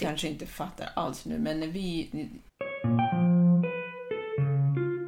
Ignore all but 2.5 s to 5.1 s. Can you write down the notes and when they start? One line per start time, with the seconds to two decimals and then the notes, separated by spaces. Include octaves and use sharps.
2.61 C#5
2.84 A#2
2.99 G5
3.12 F3
3.63 B4
4.11 A4
4.38 C#3
4.77 F4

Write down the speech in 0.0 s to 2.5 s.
kanske inte fattar alls nu, men när vi... ni-